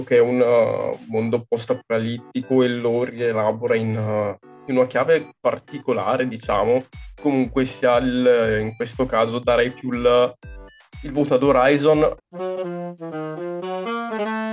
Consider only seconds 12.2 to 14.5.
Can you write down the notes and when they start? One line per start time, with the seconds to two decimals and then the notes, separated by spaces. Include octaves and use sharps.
12.33 F3
12.38 F#3
12.56 F#3
12.62 F3
13.00 E3
13.11 D#3
13.37 F3
13.61 F#3
13.85 A#3
14.10 A3
14.17 G#3
14.25 A3